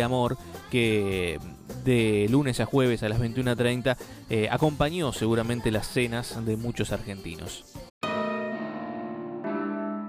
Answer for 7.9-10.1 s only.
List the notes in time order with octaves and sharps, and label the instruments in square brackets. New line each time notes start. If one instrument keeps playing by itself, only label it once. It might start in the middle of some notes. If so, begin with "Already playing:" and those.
[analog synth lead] B2 [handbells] A3 A#6 [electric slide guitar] A4 A#4 E5 [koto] D#5
[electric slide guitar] A#3 D4 D#4 [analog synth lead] F4
[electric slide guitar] G#3 A5 [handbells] D4 E4 G4 [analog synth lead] E5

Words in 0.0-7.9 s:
amor que de lunes a jueves a las 21.30 eh, acompañó seguramente las cenas de muchos argentinos.